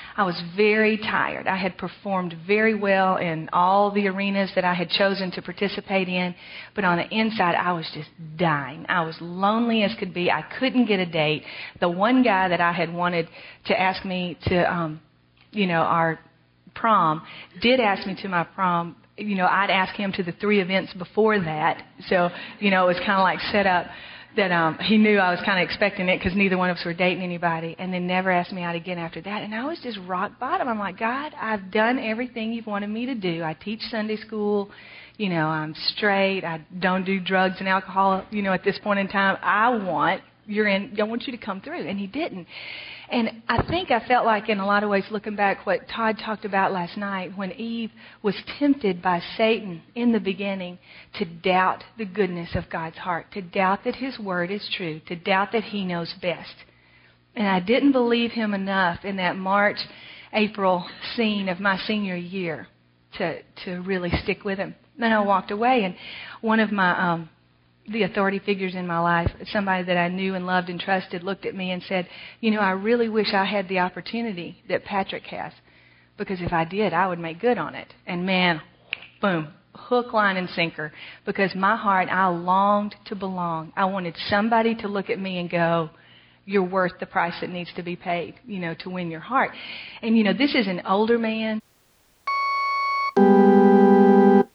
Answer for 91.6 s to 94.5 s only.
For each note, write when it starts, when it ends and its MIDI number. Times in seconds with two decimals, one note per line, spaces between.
92.27 93.09 85
93.17 94.41 55
93.17 94.41 56
93.17 94.41 59
93.17 94.41 67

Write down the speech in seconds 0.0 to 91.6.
I was very tired. I had performed very well in all the arenas that I had chosen to participate in, but on the inside, I was just dying. I was lonely as could be. I couldn't get a date. The one guy that I had wanted to ask me to, um, you know, our prom did ask me to my prom you know, I'd ask him to the three events before that. So, you know, it was kind of like set up that um, he knew I was kind of expecting it because neither one of us were dating anybody, and then never asked me out again after that. And I was just rock bottom. I'm like, God, I've done everything you've wanted me to do. I teach Sunday school. You know, I'm straight. I don't do drugs and alcohol. You know, at this point in time, I want you're in. I want you to come through, and he didn't. And I think I felt like, in a lot of ways, looking back, what Todd talked about last night, when Eve was tempted by Satan in the beginning to doubt the goodness of God's heart, to doubt that His word is true, to doubt that He knows best. And I didn't believe him enough in that March, April scene of my senior year to to really stick with him. Then I walked away, and one of my um, the authority figures in my life, somebody that I knew and loved and trusted, looked at me and said, You know, I really wish I had the opportunity that Patrick has. Because if I did, I would make good on it. And man, boom, hook, line, and sinker. Because my heart, I longed to belong. I wanted somebody to look at me and go, you're worth the price that needs to be paid, you know, to win your heart. And, you know, this is an older man.